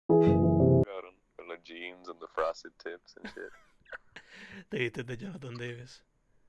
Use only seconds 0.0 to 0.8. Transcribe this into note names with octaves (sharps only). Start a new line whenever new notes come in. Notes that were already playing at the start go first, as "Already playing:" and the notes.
E3 G#4
F#1
E3
C3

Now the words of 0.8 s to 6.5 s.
cabrón. Con los jeans and the frosted tips and shit. Te viste de Jonathan Davis.